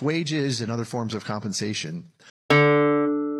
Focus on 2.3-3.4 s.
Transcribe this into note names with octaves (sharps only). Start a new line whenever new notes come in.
D3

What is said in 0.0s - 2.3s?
wages and other forms of compensation.